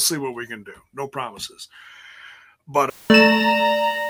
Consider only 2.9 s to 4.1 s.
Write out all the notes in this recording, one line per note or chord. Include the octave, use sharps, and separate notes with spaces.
A3 D5 A#5 E7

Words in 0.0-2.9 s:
see what we can do. No promises. But